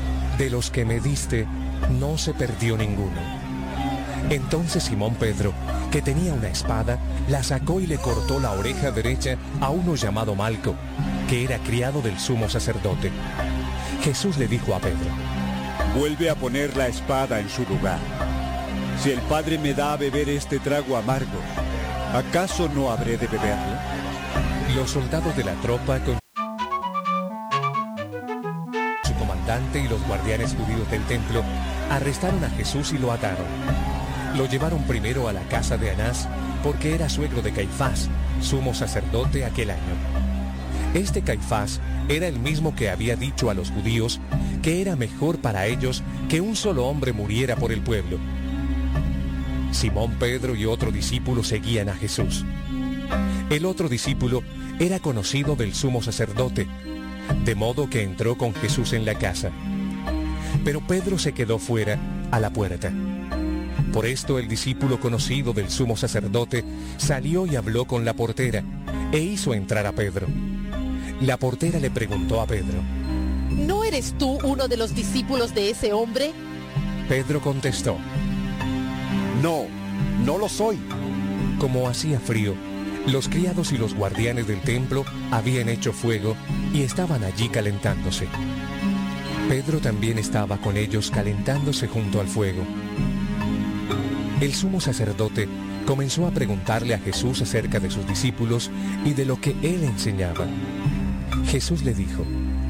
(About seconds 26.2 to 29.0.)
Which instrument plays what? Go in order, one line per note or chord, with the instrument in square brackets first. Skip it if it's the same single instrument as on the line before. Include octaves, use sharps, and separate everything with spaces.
[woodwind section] A3 [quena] D6
[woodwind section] D2 [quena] B5
[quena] C#6
[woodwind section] F#3 [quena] B5
[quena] D6
[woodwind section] F#3 [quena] D6
[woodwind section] A3
[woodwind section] C#3 [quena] C#6
[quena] D6
[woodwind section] A3 [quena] C#6
[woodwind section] G#2 [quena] D5
[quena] B4
[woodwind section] B3
[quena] A4
[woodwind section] E3 [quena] G#4
[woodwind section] B3
[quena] A4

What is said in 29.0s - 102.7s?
su comandante y los guardianes judíos del templo, arrestaron a Jesús y lo ataron. Lo llevaron primero a la casa de Anás, porque era suegro de Caifás, sumo sacerdote aquel año. Este Caifás era el mismo que había dicho a los judíos que era mejor para ellos que un solo hombre muriera por el pueblo. Simón Pedro y otro discípulo seguían a Jesús. El otro discípulo era conocido del sumo sacerdote, de modo que entró con Jesús en la casa. Pero Pedro se quedó fuera, a la puerta. Por esto el discípulo conocido del sumo sacerdote salió y habló con la portera e hizo entrar a Pedro. La portera le preguntó a Pedro. ¿No eres tú uno de los discípulos de ese hombre? Pedro contestó. No, no lo soy. Como hacía frío, los criados y los guardianes del templo habían hecho fuego y estaban allí calentándose. Pedro también estaba con ellos calentándose junto al fuego. El sumo sacerdote comenzó a preguntarle a Jesús acerca de sus discípulos y de lo que él enseñaba. Jesús le dijo,